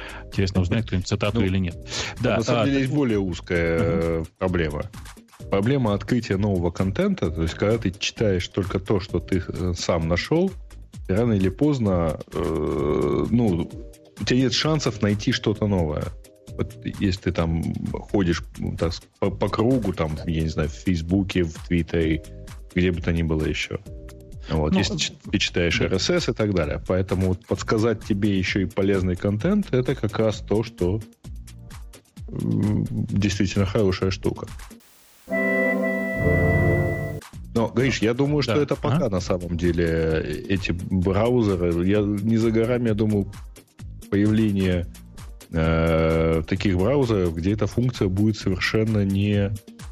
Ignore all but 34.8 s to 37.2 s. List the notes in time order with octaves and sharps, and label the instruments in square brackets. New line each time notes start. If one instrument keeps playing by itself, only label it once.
[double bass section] G3 B3 C4 [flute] E5
[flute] E5
[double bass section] G#1 F2 D3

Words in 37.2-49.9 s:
Но, Гриш, я думаю, что да. это пока а? на самом деле эти браузеры. Я не за горами, я думаю, появление э, таких браузеров, где эта функция будет совершенно не,